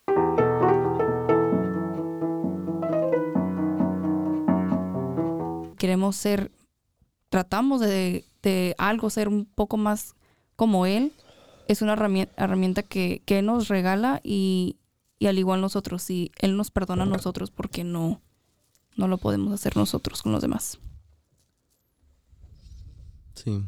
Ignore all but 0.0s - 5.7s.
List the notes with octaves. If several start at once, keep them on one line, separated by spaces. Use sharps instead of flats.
G4
E2
B2 A4
E2 F#4
G4
E2
A4
B2
E3 A4
F#2
E3
E3
E3
F#2
E3
E5
E3 D#5
C5
D#3 B4
F#2
D#3
F#2
D#3
D#3
F#2
F#2
C3
E3
E2